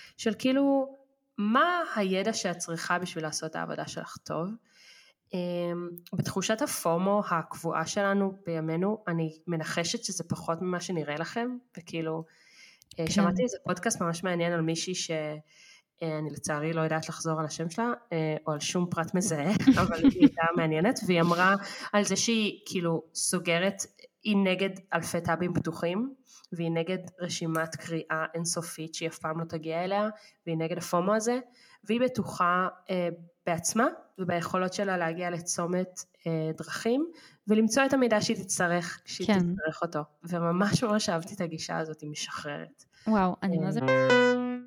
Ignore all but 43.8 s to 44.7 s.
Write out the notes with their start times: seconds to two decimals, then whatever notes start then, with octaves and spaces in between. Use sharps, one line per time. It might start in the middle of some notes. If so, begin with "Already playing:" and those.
Already playing: C3
43.88 C5
44.10 B3 B4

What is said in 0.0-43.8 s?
של כאילו מה הידע שאת צריכה בשביל לעשות את העבודה שלך טוב. אמ, בתחושת הפומו הקבועה שלנו בימינו, אני מנחשת שזה פחות ממה שנראה לכם, וכאילו, אה, כן. שמעתי איזה פודקאסט ממש מעניין על מישהי ש... אה, אני לצערי לא יודעת לחזור על השם שלה, אה, או על שום פרט מזהה, אבל היא הייתה מעניינת, והיא אמרה על זה שהיא כאילו סוגרת, היא נגד אלפי טאבים פתוחים, והיא נגד רשימת קריאה אינסופית שהיא אף פעם לא תגיע אליה, והיא נגד הפומו הזה, והיא בטוחה בעצמה וביכולות שלה להגיע לצומת אה, דרכים, ולמצוא את המידע שהיא תצטרך כשהיא כן. תצטרך אותו. וממש ממש אהבתי את הגישה הזאת, היא משחררת. וואו, אני מה זה.